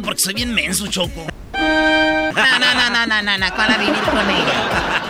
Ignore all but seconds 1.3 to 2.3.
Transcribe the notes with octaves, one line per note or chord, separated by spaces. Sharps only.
D#4 G5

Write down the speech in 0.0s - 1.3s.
porque soy bien menso, Choco.